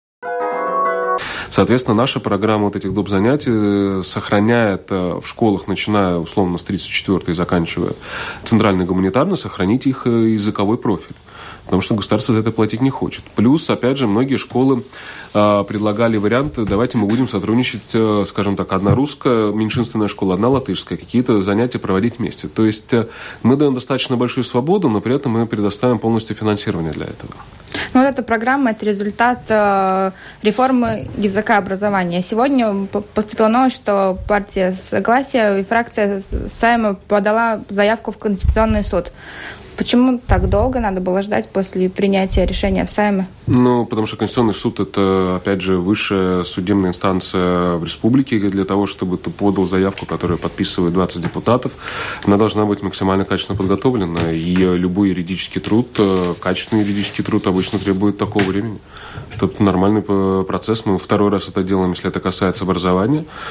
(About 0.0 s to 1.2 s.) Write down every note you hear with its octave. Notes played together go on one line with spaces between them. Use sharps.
B4 F5 G#5
D#4 G#4 D#5 G#5
F#3 C4 G4 E5
F#3 C#5 C6
B4 C#5 E5 F#5
F#4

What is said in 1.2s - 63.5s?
Соответственно, наша программа вот этих доп. занятий э, сохраняет э, в школах, начиная условно с 34 и заканчивая центральный гуманитарный, сохранить их э, языковой профиль потому что государство за это платить не хочет. Плюс, опять же, многие школы э, предлагали варианты, давайте мы будем сотрудничать, э, скажем так, одна русская, меньшинственная школа, одна латышская, какие-то занятия проводить вместе. То есть э, мы даем достаточно большую свободу, но при этом мы предоставим полностью финансирование для этого. Ну, вот эта программа– это результат э, реформы языка образования. Сегодня поступила новость, что партия Согласия и фракция Сайма подала заявку в Конституционный суд. Почему так долго надо было ждать после принятия решения в Сайме? Ну, потому что Конституционный суд– это, опять же, высшая судебная инстанция в республике. И для того, чтобы ты подал заявку, которую подписывает 20 депутатов, она должна быть максимально качественно подготовлена. И любой юридический труд, э, качественный юридический труд обычно требует такого времени. Это нормальный процесс. Мы второй раз это делаем, если это касается образования.